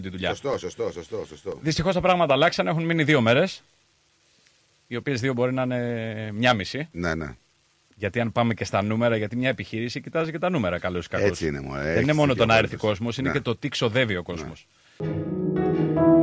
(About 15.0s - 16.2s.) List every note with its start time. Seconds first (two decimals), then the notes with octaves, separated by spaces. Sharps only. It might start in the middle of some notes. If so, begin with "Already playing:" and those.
Already playing: G#1 E3 G#4
15.08 G#2
15.26 F#3
15.44 D#3
15.56 F#4
15.61 E2 G#4
15.79 D#3
15.96 E2 E4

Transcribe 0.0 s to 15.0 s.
τη δουλειά. Σωστό, σωστό, σωστό. σωστό. Δυστυχώς τα πράγματα αλλάξαν, έχουν μείνει δύο μέρες. Οι οποίες δύο μπορεί να είναι μια μισή. Ναι, ναι. Γιατί αν πάμε και στα νούμερα, γιατί μια επιχείρηση κοιτάζει και τα νούμερα καλώ ή κακώς. Έτσι είναι, μωρέ. Δεν Έχεις είναι μόνο δίκιο το να έρθει πάντως. κόσμος, είναι Ναι. και το τι ξοδεύει ο κόσμος.